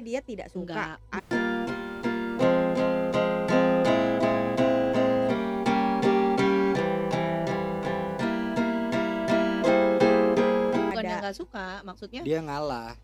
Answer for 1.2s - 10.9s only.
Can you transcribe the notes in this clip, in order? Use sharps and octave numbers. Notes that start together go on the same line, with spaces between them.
G3 A#3 F4
G3 A#3 F4
G3 A#3 F4
F3 G#3 C4
F3 G#3 C4
F3 G#3 C4
F3 G#3 C4
A#2 G#3 C4 E4
A#2 G#3 C4 E4
A#2 G#3 C4 E4
A#2 G#3 C4 E4
G3 A#3 C#4 G4
G3 A#3 C#4 G4
G3 A#3 C#4 G4
G3 A#3 C#4 G4
F2 E3 G3
F2 E3 G3
F2 E3 G3
F2 E3 G3
G3 A#3 E4
G3 A#3 E4
G3 A#3 E4
G3 A#3 E4
G3 A#3 E4 G#4 C5
G3 A#3 E4 G#4 C5
G3 A#3 E4 G#4 C5
G3 A#3 E4 G#4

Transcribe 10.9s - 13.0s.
ada yang nggak suka maksudnya Dia ngalah.